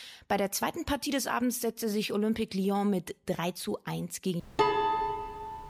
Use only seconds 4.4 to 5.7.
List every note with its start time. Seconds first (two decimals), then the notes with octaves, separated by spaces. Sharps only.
4.59 G#4 A5 B5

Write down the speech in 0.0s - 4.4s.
Bei der zweiten Partie des Abends setzte sich Olympique Lyon mit 3 zu 1 gegen